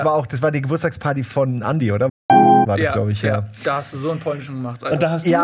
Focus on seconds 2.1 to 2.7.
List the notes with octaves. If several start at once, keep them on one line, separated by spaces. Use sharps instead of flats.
C3 F3 G#3 G5